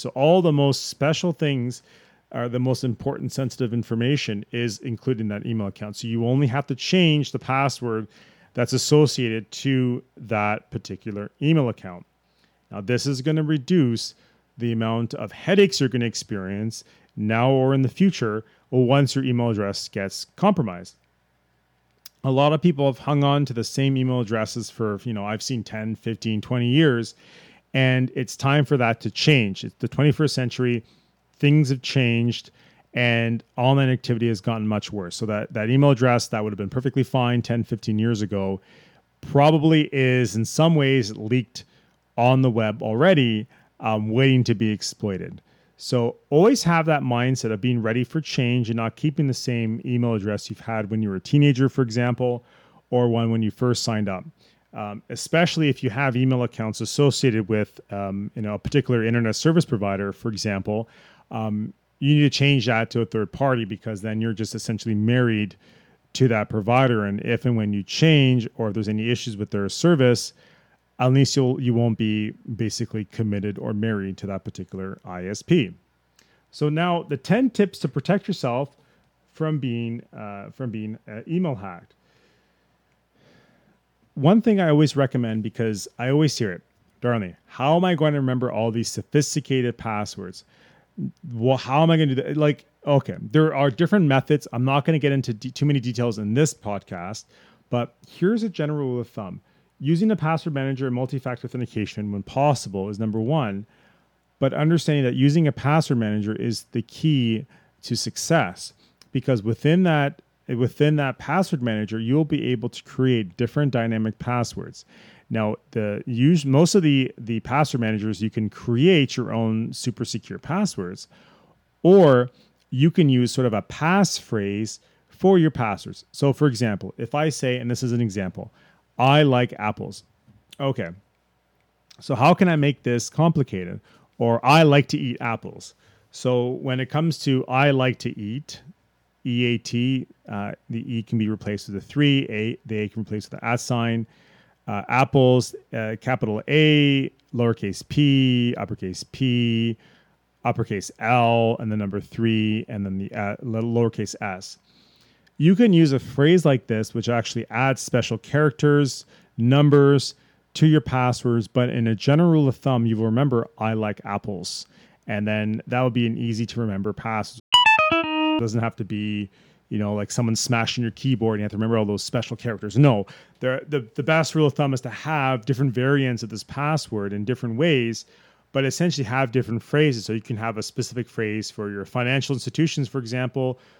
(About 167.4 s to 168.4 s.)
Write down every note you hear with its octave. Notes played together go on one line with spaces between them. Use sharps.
B5
A5
D#5
E4
D#4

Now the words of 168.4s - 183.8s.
It doesn't have to be, you know, like someone smashing your keyboard and you have to remember all those special characters. No, the, the, the best rule of thumb is to have different variants of this password in different ways, but essentially have different phrases. So you can have a specific phrase for your financial institutions, for example,